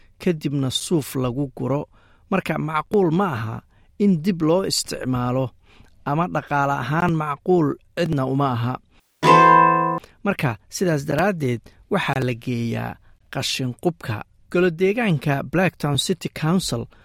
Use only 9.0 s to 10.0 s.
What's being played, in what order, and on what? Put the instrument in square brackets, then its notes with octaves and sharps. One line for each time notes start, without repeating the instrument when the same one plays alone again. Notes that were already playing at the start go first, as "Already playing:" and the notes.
[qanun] E3 B3 A4 C5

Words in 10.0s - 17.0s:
Marka sidaas daraaddeed waxaa la geeyaa qashinqubka golodeegaanka blacktown city council